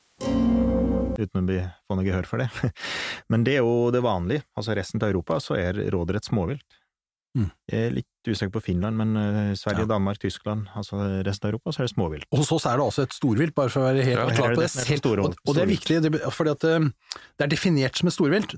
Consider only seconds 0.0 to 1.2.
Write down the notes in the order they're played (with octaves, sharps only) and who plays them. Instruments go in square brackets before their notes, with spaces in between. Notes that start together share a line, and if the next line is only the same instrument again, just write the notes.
[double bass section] B1 F#2 C4 [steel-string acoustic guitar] A#3 C#4 C5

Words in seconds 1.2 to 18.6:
uten å få noe gehør for det. Men det er jo det vanlige, altså resten av Europa så er råderett et småvilt. Mm. Jeg er litt usikker på Finland, men eh, Sverige, Ja. Danmark, Tyskland, altså resten av Europa, så er det småvilt. Hos oss er det altså et storvilt, bare for å være helt Ja, klar på det det. Selv, og, og det er viktig, at eh, det er definert som et storvilt.